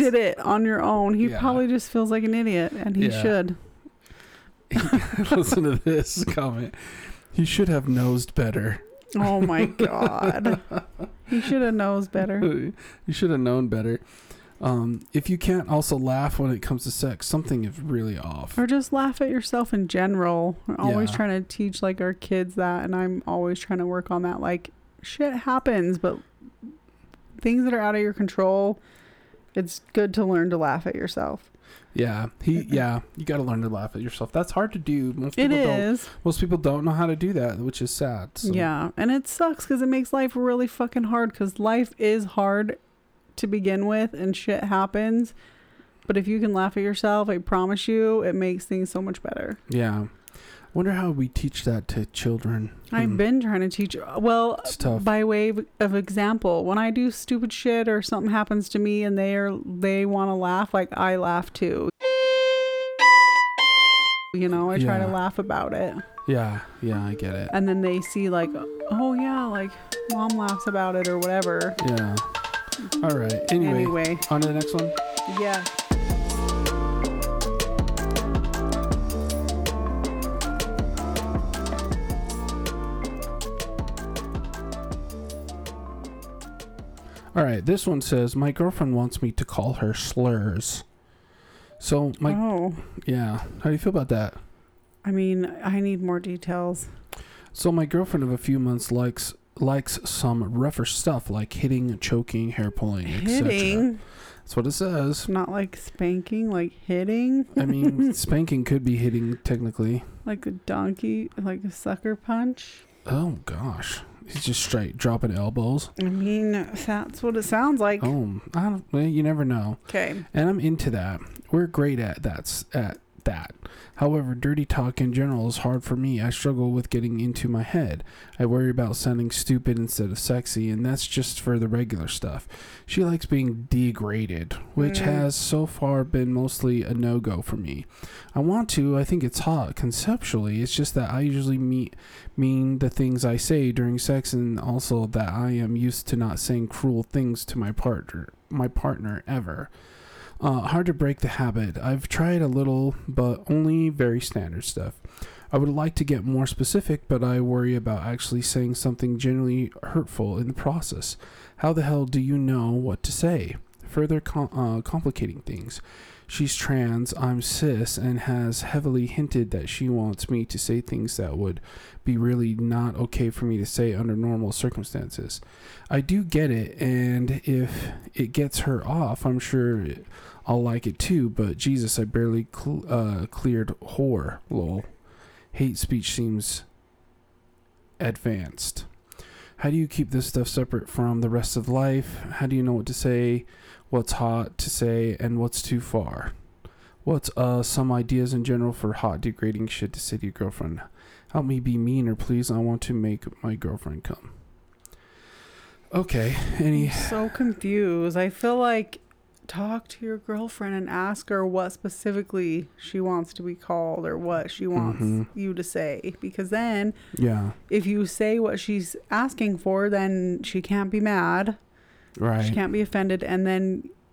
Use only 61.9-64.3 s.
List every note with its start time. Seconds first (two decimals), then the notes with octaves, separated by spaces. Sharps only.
62.02 C5
62.99 B5
63.58 C6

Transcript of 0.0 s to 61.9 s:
did it on your own. He Yeah. probably just feels like an idiot, and he Yeah. should. Listen to this comment. He should have nosed better. Oh my god, he should have knows better. you should have known better. Um, if you can't also laugh when it comes to sex, something is really off. Or just laugh at yourself in general. We're always Yeah. trying to teach like our kids that, and I'm always trying to work on that. Like shit happens, but things that are out of your control, it's good to learn to laugh at yourself. Yeah, he. Yeah, you got to learn to laugh at yourself. That's hard to do. Most It people don't. Most people don't know how to do that, which is sad. So. yeah, and it sucks because it makes life really fucking hard. Because life is hard to begin with, and shit happens. But if you can laugh at yourself, I promise you, it makes things so much better. Yeah. I wonder how we teach that to children. I've Hmm. been trying to teach. Well, It's tough. by way of, of example, when I do stupid shit or something happens to me and they are they want to laugh, like I laugh too.